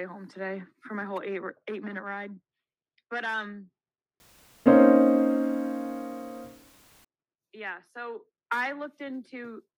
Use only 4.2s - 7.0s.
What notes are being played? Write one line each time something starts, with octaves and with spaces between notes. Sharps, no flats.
A#3 C4 C#4 D#4 C5